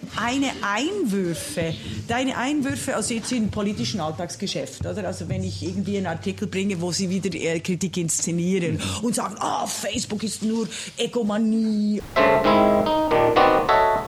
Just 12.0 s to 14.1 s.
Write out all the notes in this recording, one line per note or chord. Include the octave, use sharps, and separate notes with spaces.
G2 C#3 A3 A4 C5 E5
G#2 D#3 G#3 C4 E4 G#5
D#4
D#2 A#2 D#3 D4
D#3 B3 C4 F#4 D5
F#4 A4 C#5 D#5 E5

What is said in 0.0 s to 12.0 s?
eine Einwürfe, deine Einwürfe, also jetzt in politischen Alltagsgeschäft, oder? Also wenn ich irgendwie einen Artikel bringe, wo sie wieder äh, Kritik inszenieren und sagen, ah, oh, Facebook ist nur Egomanie